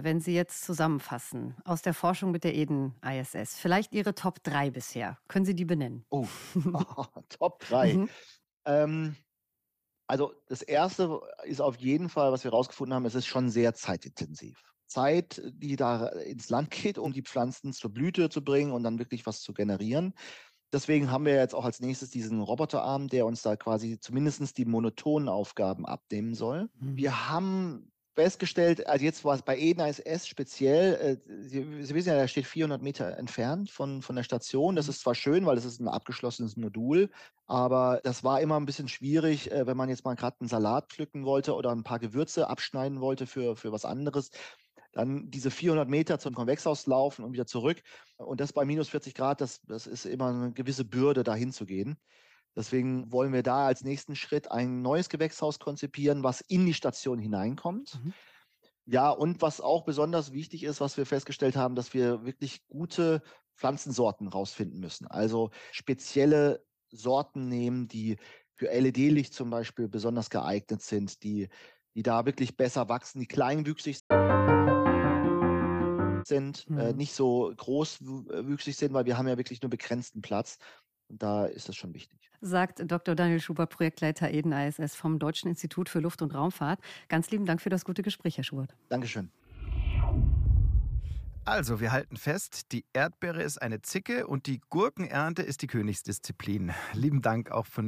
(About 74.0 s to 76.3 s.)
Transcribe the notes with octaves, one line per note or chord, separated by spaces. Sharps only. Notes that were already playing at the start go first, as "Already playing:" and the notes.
G2 A#4 D5
G2 C5
D3 A#4
D3 C5
F2
D3
F3
F2
F3
F3
G2